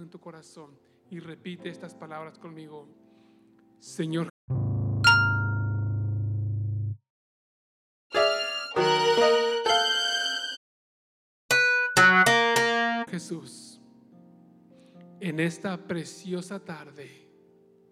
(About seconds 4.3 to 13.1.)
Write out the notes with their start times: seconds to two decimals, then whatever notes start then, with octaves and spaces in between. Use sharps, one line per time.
4.50 G#2 C3
5.04 A#5 F6
8.14 G#4 D5 E5 F6
8.76 D#3 F#3 A#4 F#6
9.17 A#3 D#5
9.66 A4 F5 F#6 G6
11.51 B4
11.97 F#3
12.26 A#3
12.56 A#3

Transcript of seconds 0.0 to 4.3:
en tu corazón y repite estas palabras conmigo. Señor